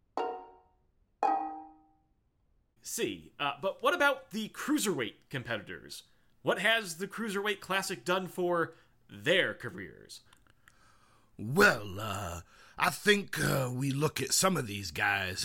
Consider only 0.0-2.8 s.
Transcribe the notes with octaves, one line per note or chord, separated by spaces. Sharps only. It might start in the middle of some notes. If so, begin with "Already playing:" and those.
F#4 A#4
D#4 G5 G#5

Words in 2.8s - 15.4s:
see. Uh, but what about the cruiserweight competitors? What has the Cruiserweight Classic done for their careers? Well, uh, I think uh, we look at some of these guys,